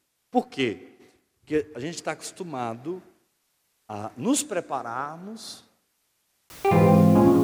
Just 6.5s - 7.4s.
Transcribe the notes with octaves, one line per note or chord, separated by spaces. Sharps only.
G4
G#2 E3 G#3 C4 F4
A#2 F3 G#3 C#4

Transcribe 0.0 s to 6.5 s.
Por quê? Porque a gente está acostumado a nos prepararmos